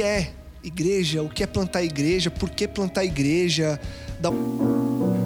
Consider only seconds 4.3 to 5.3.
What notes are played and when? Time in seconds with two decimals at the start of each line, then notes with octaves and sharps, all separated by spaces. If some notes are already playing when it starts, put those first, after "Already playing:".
Already playing: B2 A#3 C#4 E4
4.59 B2 A#3 C#4 E4
5.00 A#2 F#3 B3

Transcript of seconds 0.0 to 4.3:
é igreja? O que é plantar igreja? Por que plantar igreja? Da